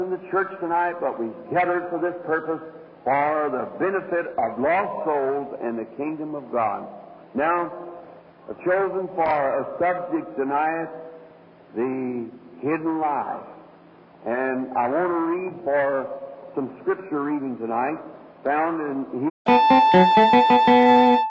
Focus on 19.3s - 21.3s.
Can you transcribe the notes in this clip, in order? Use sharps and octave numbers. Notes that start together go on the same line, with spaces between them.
B3 A5
C4
F#3
A3
B3
B3
B3
A5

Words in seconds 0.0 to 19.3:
in the church tonight, but we gathered for this purpose for the benefit of lost souls and the kingdom of God. Now, I've chosen for a subject tonight the hidden life. And I want to read for some scripture reading tonight, found in